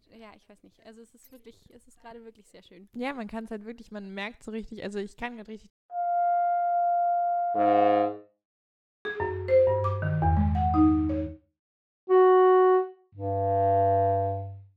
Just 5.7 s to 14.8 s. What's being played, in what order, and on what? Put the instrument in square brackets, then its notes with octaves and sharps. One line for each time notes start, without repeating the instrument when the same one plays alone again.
[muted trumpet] F5
[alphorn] G#2 [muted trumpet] F5
[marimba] G#4
F#2
C5
G2
D6
D#3
E2
G#3
F#5
D#4
C#5
[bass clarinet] F#4
G2